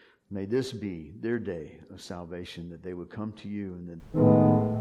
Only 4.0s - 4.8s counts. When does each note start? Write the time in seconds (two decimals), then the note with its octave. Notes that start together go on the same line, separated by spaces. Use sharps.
4.14 A2 D#3 G#3 B3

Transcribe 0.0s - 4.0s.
May this be their day of salvation, that they would come to you and that